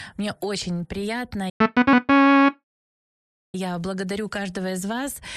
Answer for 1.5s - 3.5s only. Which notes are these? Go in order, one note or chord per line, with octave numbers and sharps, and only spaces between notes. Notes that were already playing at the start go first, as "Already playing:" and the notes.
A3
B3
C#4
B3
C#4